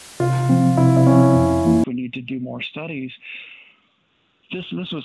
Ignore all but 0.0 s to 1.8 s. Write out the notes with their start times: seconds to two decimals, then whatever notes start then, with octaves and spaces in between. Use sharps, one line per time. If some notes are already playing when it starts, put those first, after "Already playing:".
0.20 C3 F4
0.49 F3 C4
0.77 C3 E4
0.97 E4
1.06 F3 C4 C#4
1.35 F2
1.64 E3 A#3 E4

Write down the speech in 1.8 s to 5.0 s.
we need to do more studies. This, this was